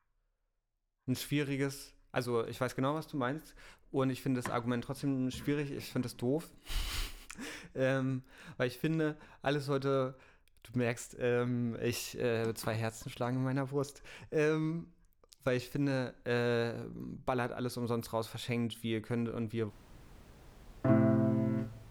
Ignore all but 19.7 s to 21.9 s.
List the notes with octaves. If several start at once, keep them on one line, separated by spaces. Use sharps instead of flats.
A2 C3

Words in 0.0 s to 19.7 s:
ein schwieriges, also ich weiß genau, was du meinst und ich finde das Argument trotzdem schwierig, ich finde es doof ähm, weil ich finde, alles heute, du merkst, ähm, ich äh, zwei Herzen schlagen in meiner Brust. Ähm, weil ich finde, äh, ballert alles umsonst raus, verschenkt, wie ihr könnt und wie ihr